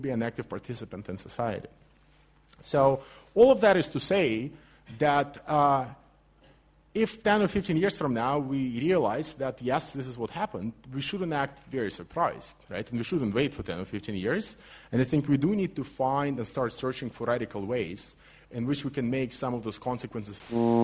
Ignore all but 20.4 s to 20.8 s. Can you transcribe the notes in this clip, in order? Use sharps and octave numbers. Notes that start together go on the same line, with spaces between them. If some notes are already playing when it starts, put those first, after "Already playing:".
A#2